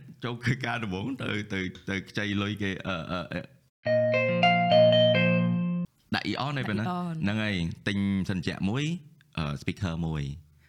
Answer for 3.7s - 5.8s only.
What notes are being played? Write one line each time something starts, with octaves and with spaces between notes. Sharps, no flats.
A#2 D#5
C5
F3
F5
A#2 D#5
D#5
F3 C5